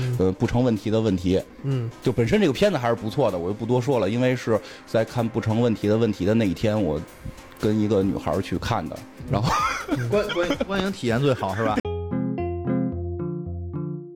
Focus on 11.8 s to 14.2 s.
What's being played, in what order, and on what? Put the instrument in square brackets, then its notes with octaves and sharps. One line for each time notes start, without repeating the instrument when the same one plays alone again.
[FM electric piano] F2 G#4
C3 F3 G#3 C4
F2 F4
C3 F3 G#3 C4
F2
D3 F3
F2
D3 F3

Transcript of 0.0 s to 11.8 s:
呃，不成问题的问题。嗯，就本身这个片子还是不错的，我就不多说了。因为是在看不成问题的问题的那一天，我跟一个女孩去看的。然后观观观影体验最好是吧？